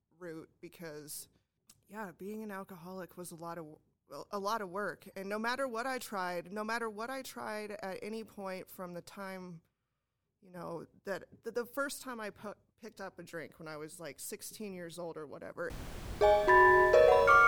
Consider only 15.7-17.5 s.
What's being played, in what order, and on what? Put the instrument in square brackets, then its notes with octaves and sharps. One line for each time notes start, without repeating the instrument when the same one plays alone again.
[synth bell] G#4 D#5 G#5
[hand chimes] F#4 B5 A6
[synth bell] A#4 B4 D#5 [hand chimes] C#5
[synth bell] F#5 B5
[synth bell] C#6 C#7 [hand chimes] D6 F6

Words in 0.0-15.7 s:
root because yeah, being an alcoholic was a lot of a lot of work. And no matter what I tried, no matter what I tried at any point from the time you know that the, the first time I pu- picked up a drink when I was like 16 years old or whatever,